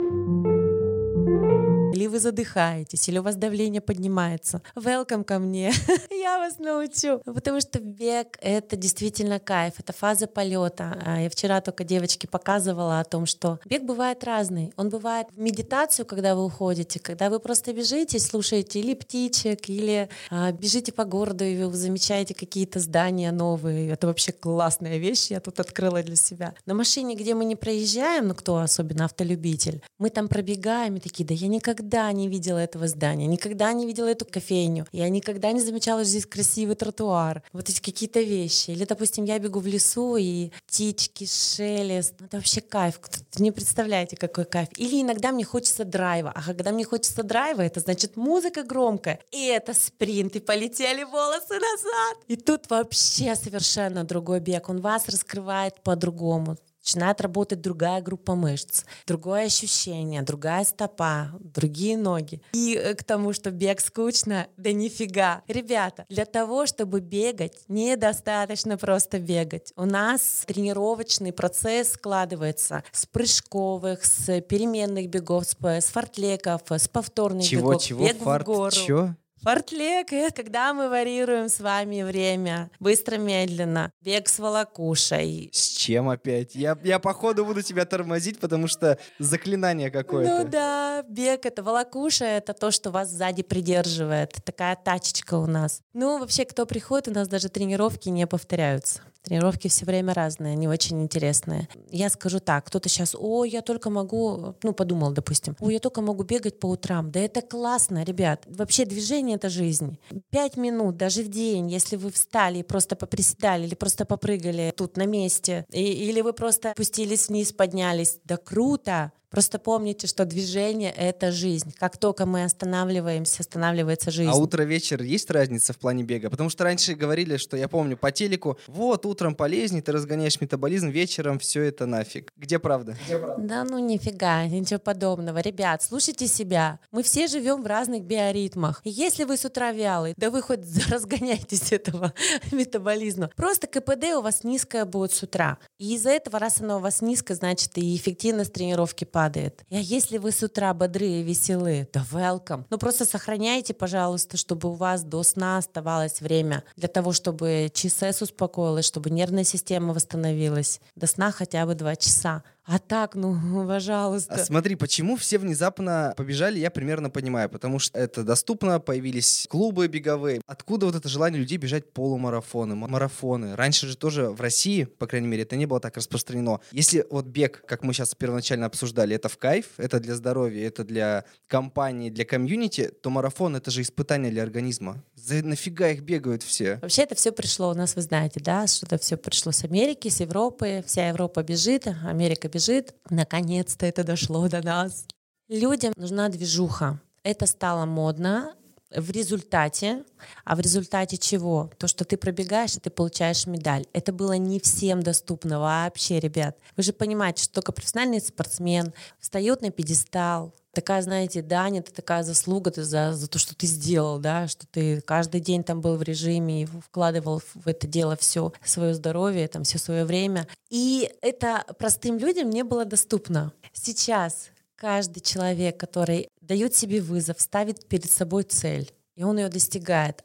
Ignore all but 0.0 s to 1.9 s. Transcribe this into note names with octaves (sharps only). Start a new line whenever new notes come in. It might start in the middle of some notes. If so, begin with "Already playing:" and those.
Already playing: F4
G2
F3
G2 A4
G2
G2
C2
F3
F4
F3 G4
A4
A#2 A#4
F3